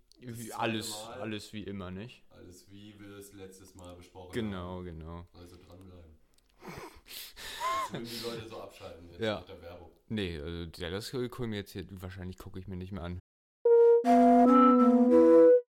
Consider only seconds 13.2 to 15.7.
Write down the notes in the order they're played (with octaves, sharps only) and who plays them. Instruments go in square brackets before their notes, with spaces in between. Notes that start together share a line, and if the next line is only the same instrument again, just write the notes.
[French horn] A#4
[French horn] B3 [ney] F5
[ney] C#4 [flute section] E6
[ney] A#3
[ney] E4 [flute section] B4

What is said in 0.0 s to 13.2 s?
Wie, alles, Mal. alles wie immer, nicht? Alles wie wir es letztes Mal besprochen haben. Genau, genau. Also dranbleiben. Jetzt würden die Leute so abschalten jetzt Ja. mit der Werbung. Nee, also ja, das gucke mir jetzt hier, wahrscheinlich gucke ich mir nicht mehr an,